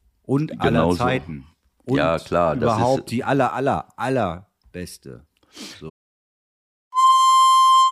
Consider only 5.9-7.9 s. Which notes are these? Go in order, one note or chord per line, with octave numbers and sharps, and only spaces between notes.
C6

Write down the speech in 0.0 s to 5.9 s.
Und aller Genau so. Zeiten. Und Ja, klar, das Überhaupt ist- die aller, aller, allerbeste. So.